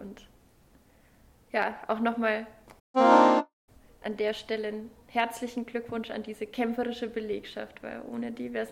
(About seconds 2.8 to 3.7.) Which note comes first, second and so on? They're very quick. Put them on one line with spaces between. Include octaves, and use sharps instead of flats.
C4 A#3 F4 D#4 D4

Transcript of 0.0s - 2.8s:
Und ja, auch nochmal